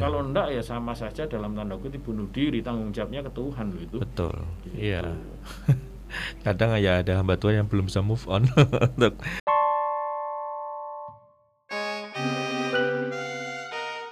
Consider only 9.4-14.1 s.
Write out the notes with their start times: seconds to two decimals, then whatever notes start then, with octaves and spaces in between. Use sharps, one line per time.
9.47 D5 A5 C6 C#6
11.70 G#3 C#5
12.14 C#3 B3 C4 G4 D#5
12.73 B4 F#6 F#7
13.12 F5 F#5
13.72 A#4 D#5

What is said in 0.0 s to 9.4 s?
kalau enggak ya sama saja dalam tanda kutip bunuh diri tanggung jawabnya ke Tuhan loh itu Betul. Gitu. Iya. Kadang ya ada hamba Tuhan yang belum bisa move on untuk